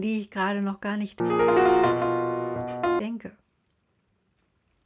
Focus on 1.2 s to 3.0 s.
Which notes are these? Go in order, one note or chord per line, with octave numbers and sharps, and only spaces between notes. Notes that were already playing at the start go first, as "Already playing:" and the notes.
Already playing: A#2 F3
G#4
A#4
F4
F#4
F4
B2 F4
F4
B2
F4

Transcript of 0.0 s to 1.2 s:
die ich gerade noch gar nicht